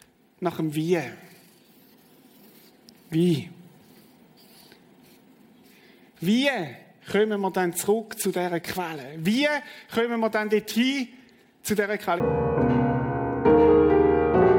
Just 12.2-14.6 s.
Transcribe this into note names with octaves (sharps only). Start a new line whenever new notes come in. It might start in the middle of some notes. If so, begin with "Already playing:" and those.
Already playing: F1 D#2 C#3 B4
C#2 B2
D#2 D#3 A#4
G#4
G4
A#1 A#2 F3 F#4
G4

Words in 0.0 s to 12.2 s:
nach dem Wie. Wie? Wie kommen wir dann zurück zu dieser Quelle? Wie kommen wir dann dorthin, zu dieser Quelle?